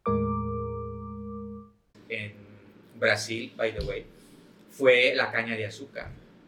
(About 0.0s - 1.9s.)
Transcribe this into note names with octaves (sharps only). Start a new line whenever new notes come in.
D#2 A2 G#3 A#4 D6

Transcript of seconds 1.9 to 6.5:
en Brasil, by the way, fue la caña de azúcar.